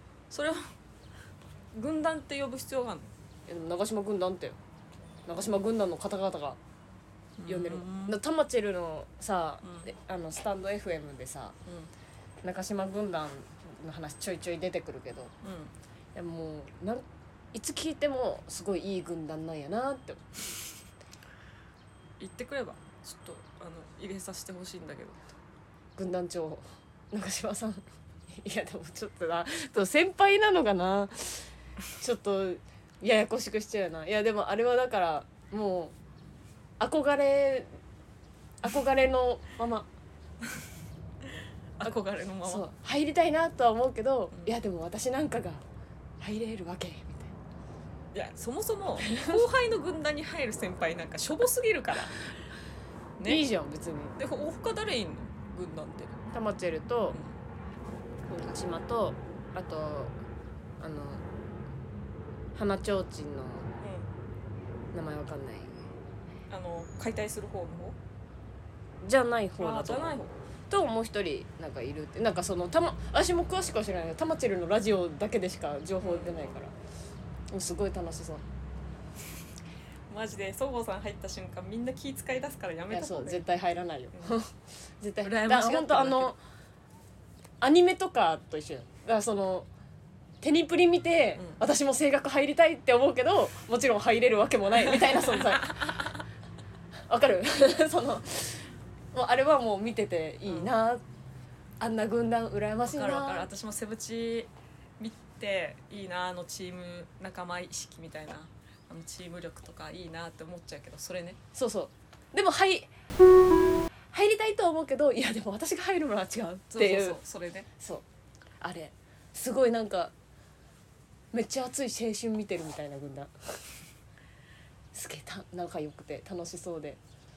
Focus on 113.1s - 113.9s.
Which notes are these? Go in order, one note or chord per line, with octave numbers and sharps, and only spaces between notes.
F#4
E4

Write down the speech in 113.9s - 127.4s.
入りたいとは思うけどいやでも私が入るのは違うっていうそうそう。それね。そう。あれ。すごいなんかめっちゃ熱い青春見てるみたいな軍団。すげえた仲良くて楽しそうで